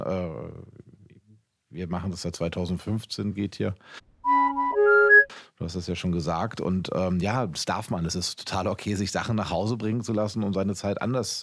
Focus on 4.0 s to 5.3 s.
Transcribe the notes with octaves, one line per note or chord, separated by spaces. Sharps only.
C#4 B5
B5
G#4 C#5
F6
G#6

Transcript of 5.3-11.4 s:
Du hast das ja schon gesagt. Und ähm, ja, das darf man. Es ist total okay, sich Sachen nach Hause bringen zu lassen, um seine Zeit anders